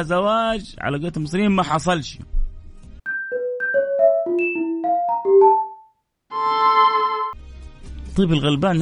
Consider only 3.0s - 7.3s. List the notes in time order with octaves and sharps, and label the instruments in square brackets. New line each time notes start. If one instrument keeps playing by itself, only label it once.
[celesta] G6
B4
G6
C#5
E5
F4
E7
E4
F5
A#5
G4
A5
[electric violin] A4 C6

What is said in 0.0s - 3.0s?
زواج على قولة المصريين ما حصلش.